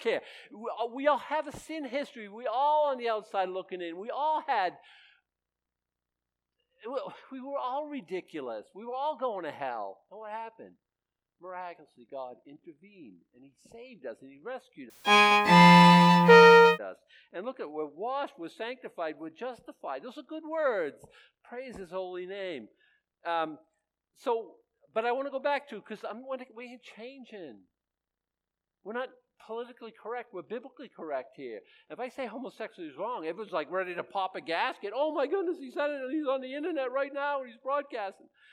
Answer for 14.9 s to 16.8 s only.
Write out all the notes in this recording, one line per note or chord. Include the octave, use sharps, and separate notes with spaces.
G#3 G#5
F3 A5 B5
A#4 D#5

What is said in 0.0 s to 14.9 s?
care. We, uh, we all have a sin history. We all on the outside looking in. We all had, we were all ridiculous. We were all going to hell. And what happened? miraculously God intervened and He saved us and He rescued